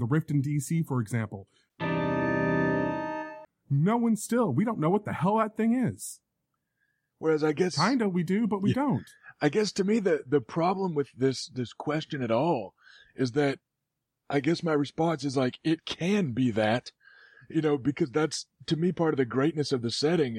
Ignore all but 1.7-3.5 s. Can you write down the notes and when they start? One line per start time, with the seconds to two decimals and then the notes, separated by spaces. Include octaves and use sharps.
1.81 E2 G2 C3 E3 D4 D#4 A5